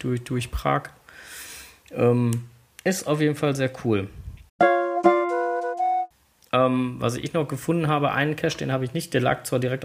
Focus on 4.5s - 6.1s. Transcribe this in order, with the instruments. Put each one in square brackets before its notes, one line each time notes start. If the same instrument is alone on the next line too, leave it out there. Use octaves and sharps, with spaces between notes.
[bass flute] F4 [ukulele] C#5 F5
[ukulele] F4 F5 [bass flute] D5
[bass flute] B4
B4
F#5